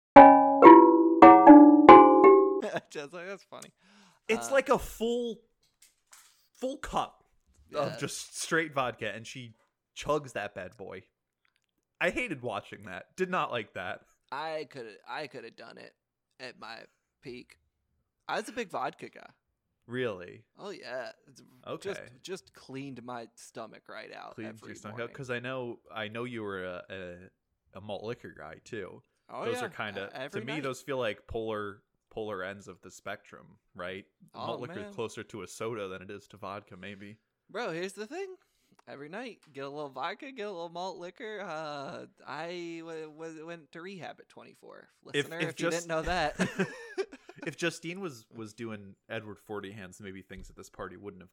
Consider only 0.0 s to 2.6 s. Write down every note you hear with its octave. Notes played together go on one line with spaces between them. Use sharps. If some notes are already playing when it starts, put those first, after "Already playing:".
C#4 C#5 D#5 G#5 B5
E4 F4 G4 B4
E4 G#4 C#5 F#5 A#5 D6
D4 D#4 D5
E4 F#4 G#4 C5 G#5 C6
G4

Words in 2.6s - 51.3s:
just like that's funny. It's like a full full cup Yeah. of just straight vodka and she chugs that bad boy. I hated watching that. Did not like that. I could I could have done it at my peak. I was a big vodka guy. Really. Oh yeah, It's Okay. Just just cleaned my stomach right out. Cleans every your stomach morning. because I know I know you were a, a, a malt liquor guy too. Oh, those yeah. are kind of Uh, to me those feel like polar polar ends of the spectrum, right? Oh, malt liquor is closer to a soda than it is to vodka, maybe. Bro, here's the thing. Every night, get a little vodka, get a little malt liquor. Uh, I w- w- went to rehab at 24. Listener, if, if you just- didn't know that. if Justine was was doing Edward Forty Hands, maybe things at this party wouldn't have